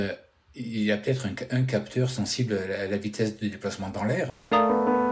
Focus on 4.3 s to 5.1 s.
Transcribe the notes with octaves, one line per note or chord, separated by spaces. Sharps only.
A3 A#4 D5 F5 A#5 D#6
B3
B3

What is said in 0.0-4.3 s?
il y a peut-être un, capteur sensible à la, vitesse de déplacement dans l'air.